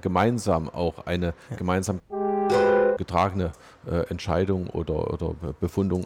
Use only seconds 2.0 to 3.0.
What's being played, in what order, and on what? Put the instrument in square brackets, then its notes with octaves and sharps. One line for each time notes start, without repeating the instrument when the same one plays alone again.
[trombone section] G#3 G4
[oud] F#4 B4 C5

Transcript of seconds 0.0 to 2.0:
gemeinsam auch eine ja. gemeinsam